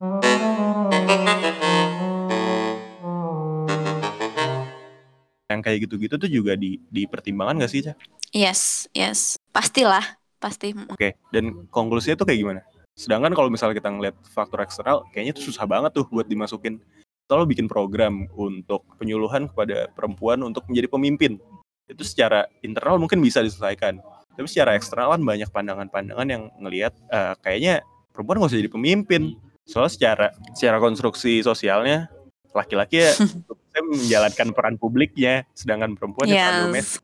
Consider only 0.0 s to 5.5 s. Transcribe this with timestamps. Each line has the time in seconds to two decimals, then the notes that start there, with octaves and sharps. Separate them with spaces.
0.02 F#3
0.11 G3
0.22 B2 G#3
0.39 A3
0.57 G#3
0.74 G#3
0.84 G3
0.92 D#3 F#3
1.08 G3
1.26 G#3
1.43 E3
1.61 D#3 F3
1.96 F#3
2.30 A2
2.99 F3
3.24 E3
3.34 D#3
3.68 G2
3.85 G2
4.02 G#2
4.20 A2
4.37 C3 D#3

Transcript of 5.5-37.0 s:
yang kayak gitu-gitu tuh juga di dipertimbangkan gak sih, Ca? yes yes pastilah pasti. Oke, dan konklusinya tuh kayak gimana? Sedangkan kalau misalnya kita ngeliat faktor eksternal, kayaknya tuh susah banget tuh buat dimasukin. Kalau bikin program untuk penyuluhan kepada perempuan untuk menjadi pemimpin, itu secara internal mungkin bisa diselesaikan. Tapi secara eksternal kan banyak pandangan-pandangan yang ngelihat eh, kayaknya perempuan nggak usah jadi pemimpin. Soalnya secara secara konstruksi sosialnya laki-laki ya menjalankan peran publiknya, sedangkan perempuan ya peran domestik